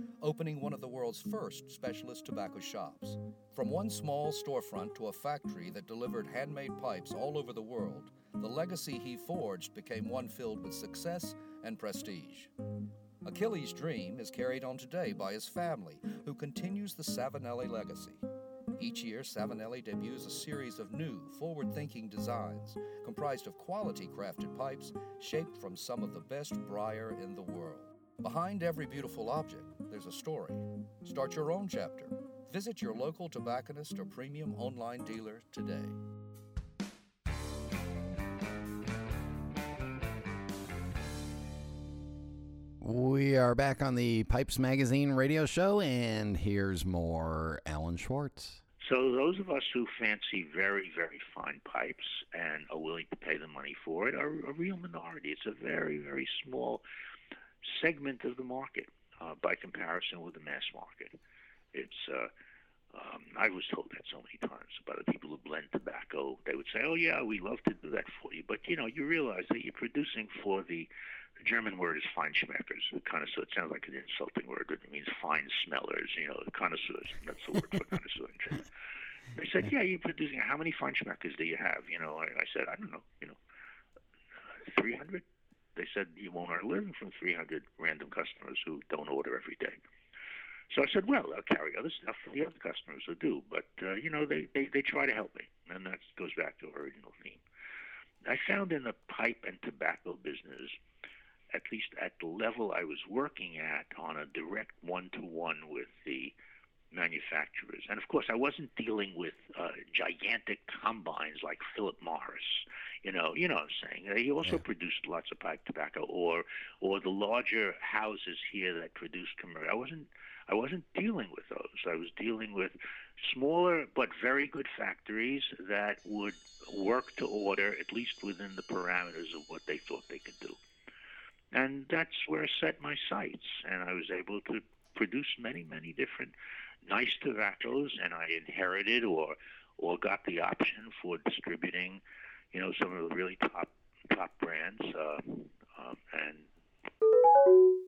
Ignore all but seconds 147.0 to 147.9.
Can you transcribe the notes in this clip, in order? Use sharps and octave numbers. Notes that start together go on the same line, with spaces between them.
A4
B4
G#5
C#5
F#4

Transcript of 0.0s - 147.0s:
opening one of the world's first specialist tobacco shops. From one small storefront to a factory that delivered handmade pipes all over the world, the legacy he forged became one filled with success and prestige. Achilles' dream is carried on today by his family, who continues the Savinelli legacy. Each year, Savinelli debuts a series of new, forward thinking designs comprised of quality crafted pipes shaped from some of the best briar in the world. Behind every beautiful object, there's a story. Start your own chapter. Visit your local tobacconist or premium online dealer today. We are back on the Pipes Magazine radio show, and here's more Alan Schwartz. So those of us who fancy very, very fine pipes and are willing to pay the money for it are a real minority. It's a very, very small segment of the market uh, by comparison with the mass market. It's uh, um, I was told that so many times by the people who blend tobacco. They would say, "Oh yeah, we love to do that for you," but you know, you realize that you're producing for the, German word is Feinschmeckers. The connoisseur. It sounds like an insulting word, but it means fine smellers. You know, connoisseurs. That's the word for connoisseur in German. They said, "Yeah, you're producing. How many Feinschmeckers do you have?" You know, I, said, "I don't know. You know, three hundred. They said you won't earn a living from 300 random customers who don't order every day. So I said, well, I'll carry other stuff for the other customers who do. But, uh, you know, they, they, they try to help me. And that goes back to our original theme. I found in the pipe and tobacco business, at least at the level I was working at, on a direct one to one with the manufacturers. And of course, I wasn't dealing with uh, gigantic combines like Philip Morris. You know, you know what I'm saying. He also produced lots of pipe tobacco, or or the larger houses here that produce commercial. I wasn't I wasn't dealing with those. I was dealing with smaller but very good factories that would work to order at least within the parameters of what they thought they could do. And that's where I set my sights, and I was able to produce many, many different nice tobaccos, and I inherited or or got the option for distributing, you know, some of the really top top brands, uh, um, and